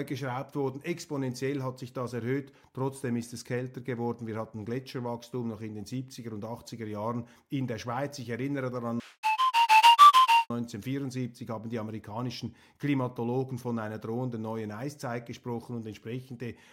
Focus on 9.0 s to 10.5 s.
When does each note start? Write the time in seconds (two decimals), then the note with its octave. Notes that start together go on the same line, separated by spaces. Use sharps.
9.24 A5
9.38 C6
9.54 A#5
9.69 A5
9.83 A#5
9.98 D6
10.14 C6
10.28 A#5